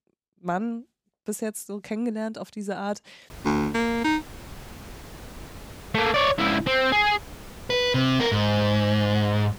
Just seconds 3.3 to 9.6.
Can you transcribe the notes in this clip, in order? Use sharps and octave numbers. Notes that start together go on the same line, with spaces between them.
D2
A#3
D#4
A3 A#3
C#5 D5
C#2 E4
C4
G#4
B4
C3
B3 A#4
G#2